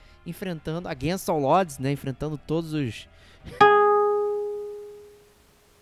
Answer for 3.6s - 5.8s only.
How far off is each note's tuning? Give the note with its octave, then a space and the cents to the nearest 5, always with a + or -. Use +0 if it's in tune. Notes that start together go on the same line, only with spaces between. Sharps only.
G#4 -5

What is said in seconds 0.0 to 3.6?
enfrentando against all odds, né? Enfrentando todos os